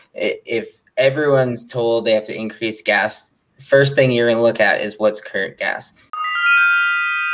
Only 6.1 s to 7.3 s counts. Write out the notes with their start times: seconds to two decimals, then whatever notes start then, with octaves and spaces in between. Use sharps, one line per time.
6.13 D#6
6.24 B6
6.35 F6
6.46 D#7
6.57 G6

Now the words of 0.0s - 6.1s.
if everyone's told they have to increase gas, first thing you're going to look at is what's current gas,